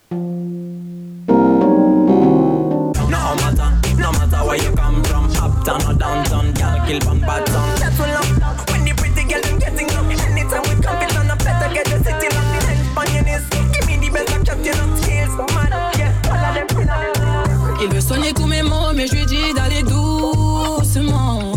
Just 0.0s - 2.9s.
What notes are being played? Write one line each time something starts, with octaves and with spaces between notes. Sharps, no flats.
F3
C2 A#3 A#4
B1 G3 C4 C#5
C2 F#4
D#3 C4
D4